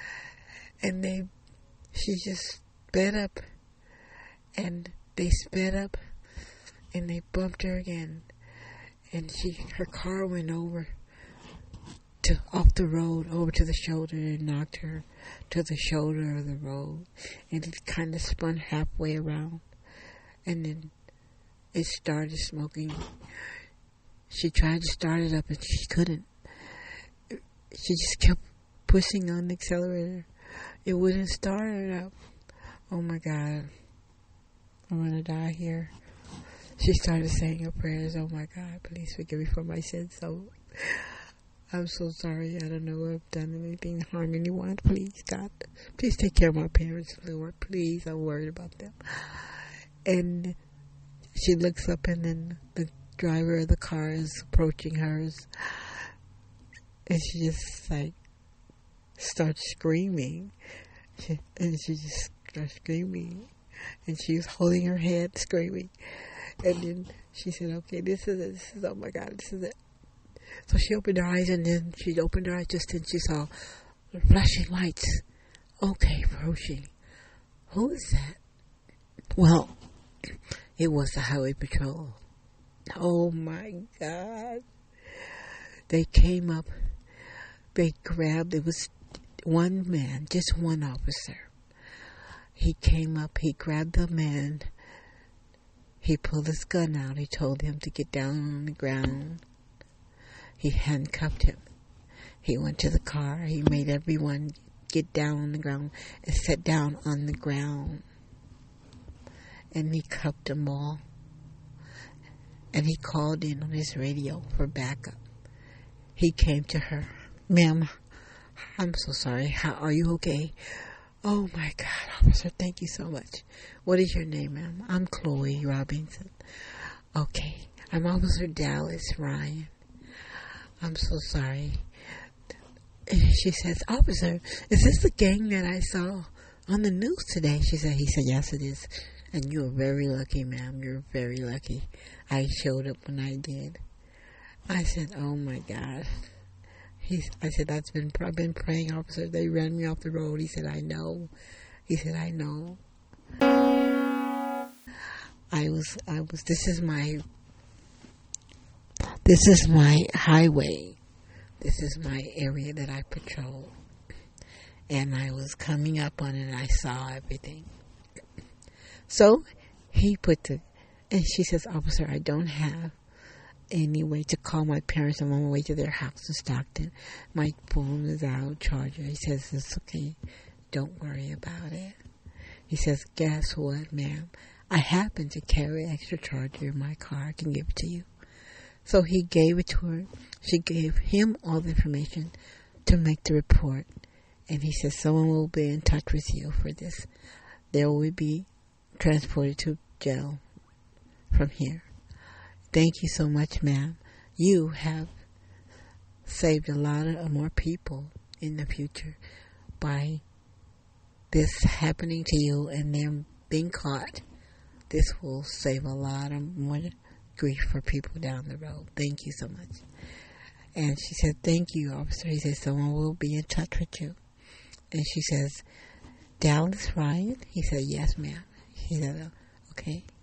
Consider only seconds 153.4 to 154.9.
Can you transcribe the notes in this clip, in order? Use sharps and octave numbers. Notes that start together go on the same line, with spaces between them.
B3 C#4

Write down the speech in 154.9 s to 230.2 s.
I was, I was, this is my, this is my highway. This is my area that I patrol. And I was coming up on it and I saw everything. So he put the, And she says, Officer, I don't have any way to call my parents. I'm on my way to their house in Stockton. My phone is out, of charger. He says, It's okay. Don't worry about it. He says, Guess what, ma'am? I happen to carry extra charger in my car. I can give it to you. So he gave it to her. She gave him all the information to make the report. And he says, Someone will be in touch with you for this. They will be transported to jail from here. Thank you so much, ma'am. You have saved a lot of more people in the future by this happening to you and them being caught. This will save a lot of more grief for people down the road. Thank you so much. And she said, Thank you, officer. He said, Someone will be in touch with you. And she says, Dallas Ryan? He said, Yes, ma'am. He said, oh, Okay,